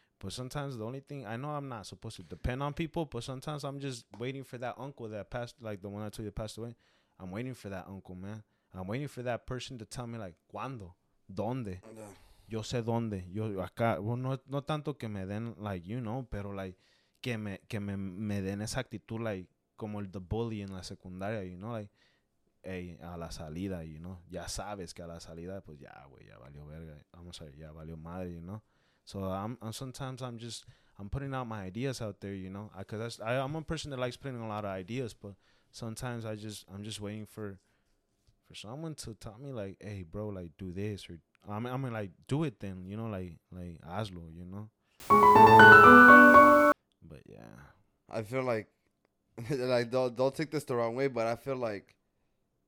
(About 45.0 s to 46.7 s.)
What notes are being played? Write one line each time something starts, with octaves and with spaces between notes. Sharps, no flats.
G#3 C#6
B5
A2 A5
A5
G#3 F#6
E6
B3 D6
D4 C#6
D4 C#6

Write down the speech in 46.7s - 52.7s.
But yeah, I feel like, like don't don't take this the wrong way, but I feel like,